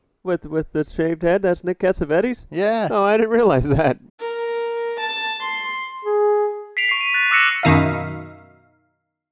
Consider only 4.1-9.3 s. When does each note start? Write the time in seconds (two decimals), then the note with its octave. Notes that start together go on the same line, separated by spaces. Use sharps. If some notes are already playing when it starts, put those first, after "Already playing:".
4.20 A#4
5.01 A5
5.41 C6
6.05 G#4
6.77 B6 C7 D7 F7
6.89 C#6 C7
7.01 D#7
7.14 F#6 A6
7.31 D6 E6 F#6 A#6 C#7 E7
7.63 F#2 B2 D#3 D#4 E5 F5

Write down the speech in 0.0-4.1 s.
with with the shaved head? That's Nick Cassavetes. Yeah, Oh, I didn't realize that.